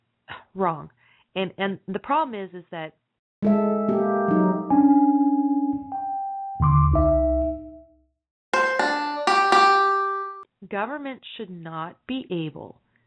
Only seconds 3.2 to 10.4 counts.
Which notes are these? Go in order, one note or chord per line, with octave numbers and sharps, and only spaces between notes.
G#3 A4 E5
A#3 G4
F#3 D#4
C#4 D4 G#5
G5
D#2 D3 C6 D6
C2 D#4 E5
C5
D4
G4
G4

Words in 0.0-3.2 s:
Wrong. And and the problem is is that